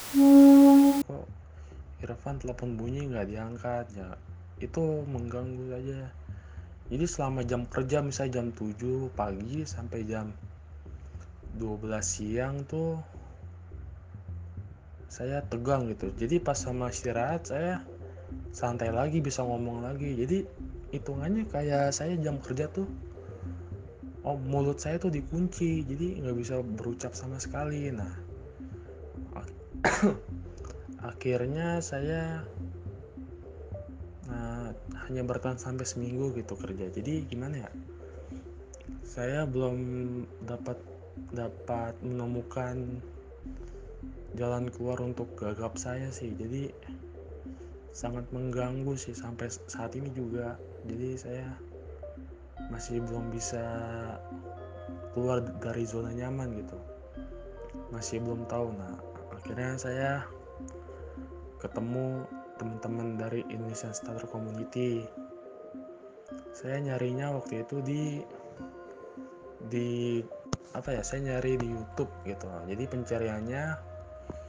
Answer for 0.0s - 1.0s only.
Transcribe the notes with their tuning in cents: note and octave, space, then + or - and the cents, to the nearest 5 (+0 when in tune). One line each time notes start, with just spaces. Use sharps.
C#4 +5